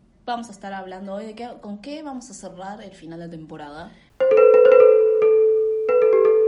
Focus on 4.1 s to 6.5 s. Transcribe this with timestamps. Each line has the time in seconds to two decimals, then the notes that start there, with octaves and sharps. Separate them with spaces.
4.20 C5
4.31 A4
4.37 B4
4.54 B4
4.65 C5
4.72 B4
4.80 A4
5.22 A4
5.89 B4
6.02 A4
6.13 G4
6.25 A4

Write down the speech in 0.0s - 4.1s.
vamos a estar hablando hoy? ¿De qué, ¿Con qué vamos a cerrar el final de temporada?